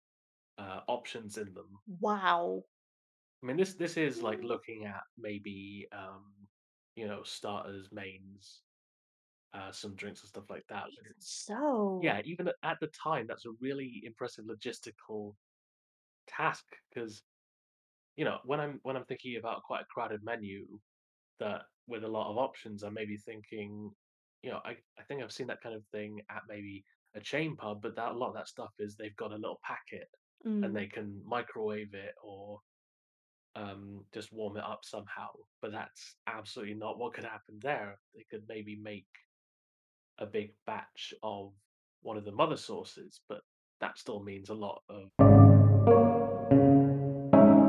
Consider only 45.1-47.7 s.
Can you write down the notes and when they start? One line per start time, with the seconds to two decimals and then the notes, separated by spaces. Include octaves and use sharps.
45.19 G#1 C#3 D5
45.87 A#3 C#5
46.51 C#3
47.33 G#3 C#4 D#4 G#4 E5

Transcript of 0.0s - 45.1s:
uh, options in them. Wow. I mean, this this is like looking at maybe um, you know starters, mains, uh, some drinks and stuff like that. But Even it's so. yeah, even at at the time, that's a really impressive logistical task because you know when I'm when I'm thinking about quite a crowded menu that with a lot of options, I may be thinking, you know, I I think I've seen that kind of thing at maybe a chain pub, but that a lot of that stuff is they've got a little packet and Mm. they can microwave it or um, just warm it up somehow. But that's absolutely not what could happen there. They could maybe make a big batch of one of the mother sauces, but that still means a lot of